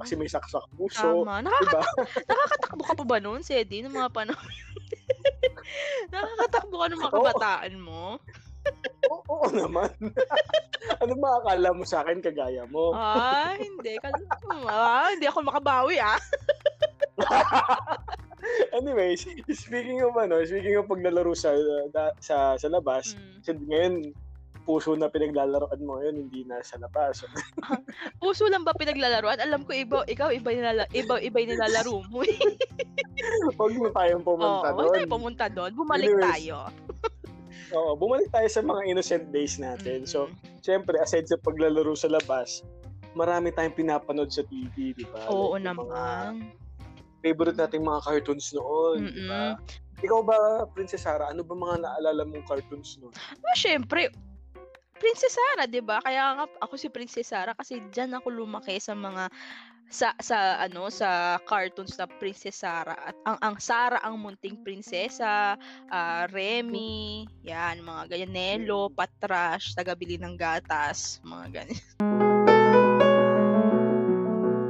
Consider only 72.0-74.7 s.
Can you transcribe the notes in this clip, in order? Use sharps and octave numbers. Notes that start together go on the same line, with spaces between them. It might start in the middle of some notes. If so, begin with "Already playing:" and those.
Already playing: G#3
B2
G#4
G#3
B2 A4
G#3
B4
B2
G#3 C#5
B2
G#3
A3
B2
B2
F#3
A3
B2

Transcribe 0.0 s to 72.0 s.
Oo. Kasi may saksak puso, Tama. di Nakaka- ba? nakakatakbo ka pa ba noon, Sedi, ng mga panahon? nakakatakbo ka ng mga kabataan mo? Oo, oo naman. ano ba akala mo sa akin kagaya mo? Ah, hindi. Kasi, ah, hindi ako makabawi, ah. Anyways, speaking of ano, speaking of paglalaro sa da- sa sa labas, Mm. kasi ngayon puso na pinaglalaroan mo ngayon, hindi na sa labas. Puso lang ba pinaglalaroan? Alam ko, iba, ikaw, iba, nilala, iba, iba nilalaro mo. eh. Huwag mo tayong pumunta huwag tayo doon. pumunta doon. Bumalik Anyways, tayo. Oo, bumalik tayo sa mga innocent days natin. So, Mm-mm. syempre, aside sa paglalaro sa labas, marami tayong pinapanood sa TV, di ba? Oo Like, naman. favorite nating mga cartoons noon, di ba? Ikaw ba, Princess Sarah, ano ba mga naalala mong cartoons noon? Ah, syempre, Princess Sarah, 'di ba? Kaya ako si Princess Sarah kasi diyan ako lumaki sa mga sa sa ano sa cartoons na Princess Sarah at ang ang Sarah ang munting prinsesa, ah, Remy, yan mga ganyan Nelo, Patrash, tagabili ng gatas, mga ganyan.